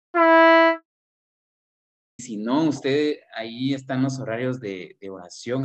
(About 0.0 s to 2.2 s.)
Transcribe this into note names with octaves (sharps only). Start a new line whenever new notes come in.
E4